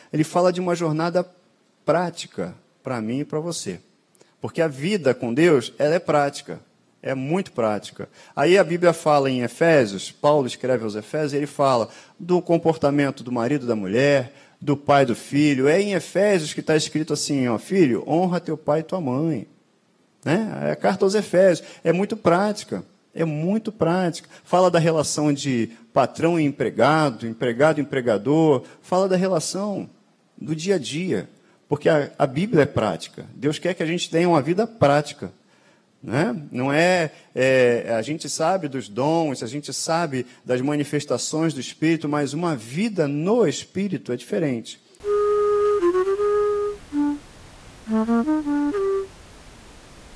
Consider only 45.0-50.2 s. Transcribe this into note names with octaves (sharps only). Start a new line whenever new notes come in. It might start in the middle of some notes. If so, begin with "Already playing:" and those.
G#4
F4
F#4
G4
G#4
D4
A3
A#3
D#4
D4
G#4
G4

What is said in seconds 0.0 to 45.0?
Ele fala de uma jornada prática para mim e para você. Porque a vida com Deus, ela é prática. É muito prática. Aí a Bíblia fala em Efésios, Paulo escreve aos Efésios, ele fala do comportamento do marido da mulher, do pai do filho. É em Efésios que está escrito assim, ó, filho, honra teu pai e tua mãe. Né? É a carta aos Efésios. É muito prática. É muito prática. Fala da relação de patrão e empregado, empregado e empregador. Fala da relação do dia a dia. Porque a, a Bíblia é prática. Deus quer que a gente tenha uma vida prática. Né? Não é, é, a gente sabe dos dons, a gente sabe das manifestações do Espírito, mas uma vida no Espírito é diferente.